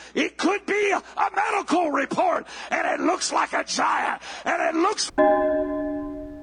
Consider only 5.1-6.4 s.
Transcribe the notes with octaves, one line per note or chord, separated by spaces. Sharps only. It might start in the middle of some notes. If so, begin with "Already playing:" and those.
D4 F#4 D#5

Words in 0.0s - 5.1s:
It could be a medical report and it looks like a giant and it looks